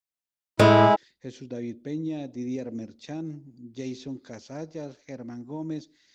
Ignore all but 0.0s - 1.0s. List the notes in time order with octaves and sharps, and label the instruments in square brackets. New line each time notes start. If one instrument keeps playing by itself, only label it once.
[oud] A2 [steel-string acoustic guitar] G#3 [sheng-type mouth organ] E4